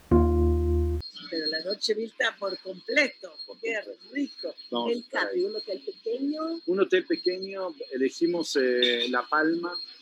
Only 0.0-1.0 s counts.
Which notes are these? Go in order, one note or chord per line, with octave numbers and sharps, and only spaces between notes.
D#2 F4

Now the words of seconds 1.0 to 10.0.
pero la noche vista por completo. Por Qué completo. rico. Vamos el Capri, un hotel pequeño. Un hotel pequeño, elegimos eh, La Palma,